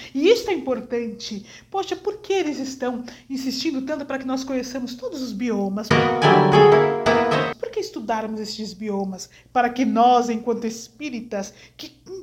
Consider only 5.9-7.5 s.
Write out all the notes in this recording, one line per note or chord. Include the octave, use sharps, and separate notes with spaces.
A#3 B3 F#4 A#4 D#5 F#5
D3 F#3 G3 E4 D5 G#5
F#4 G#4 A4
A#3 E4
A#3 B3 E4 B4 A#5
C5 C#5 D#5 E5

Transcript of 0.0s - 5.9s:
E isso é importante. Poxa, por que eles estão insistindo tanto para que nós conheçamos todos os biomas?